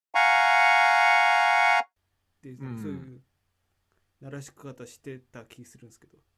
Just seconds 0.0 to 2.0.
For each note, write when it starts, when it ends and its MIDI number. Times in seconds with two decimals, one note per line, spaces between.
0.15 1.79 77
0.15 1.79 78
0.15 1.79 80
0.15 1.79 82
0.15 1.79 85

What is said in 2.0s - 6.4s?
で、うんそういう鳴らし方してた気するんですけど